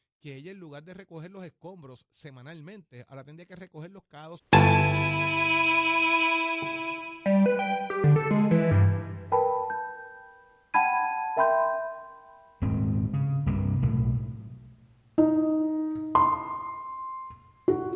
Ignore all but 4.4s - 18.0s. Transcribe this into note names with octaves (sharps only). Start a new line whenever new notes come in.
G1 E4 G#5 A5 D#7
G3
B4
G5
G4
D3
A4
G#3
E3
G2
A#4 B4 G5 A5 B5
G6
F#5 G5 A5 B5 G#6 D#7
A#4 E5 G5 B5 C6 G6
D#1 G#2 C4
C#3
C2 G2 C3 A#3
B1 A2
D#4
C6
F#4